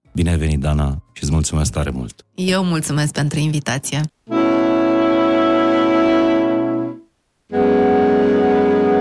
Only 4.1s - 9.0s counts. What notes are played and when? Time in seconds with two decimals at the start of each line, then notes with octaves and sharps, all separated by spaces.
4.30 B2 A3 C#4 E4
7.52 F#2 E3 G#3 B3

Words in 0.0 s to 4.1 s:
Bine ai venit, Dana, și îți mulțumesc tare mult. Eu mulțumesc pentru invitație.